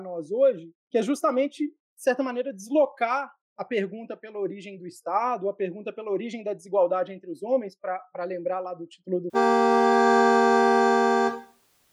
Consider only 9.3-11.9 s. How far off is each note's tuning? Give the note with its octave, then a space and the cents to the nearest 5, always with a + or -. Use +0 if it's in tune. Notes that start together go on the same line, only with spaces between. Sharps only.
A#3 +0 G4 +0